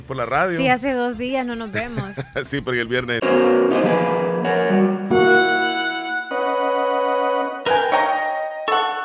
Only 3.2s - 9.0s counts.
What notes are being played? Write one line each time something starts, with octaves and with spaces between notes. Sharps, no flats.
B3 C#4 F#4 A#4 C5 C#5
D#4 F4 G4 A4 C5 D#5
F3 A#3 G#4 B4
A#4 C#5 F#5
G3 F#4
A#3 E4 F#4 F#5
C#4 B4 D#5 F#5
A#4 B4 G5 G#5
C#5 D#5 G5 A#5
A4 F#5 C#6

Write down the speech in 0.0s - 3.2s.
por la radio. Sí, hace dos días no nos vemos. sí, porque el viernes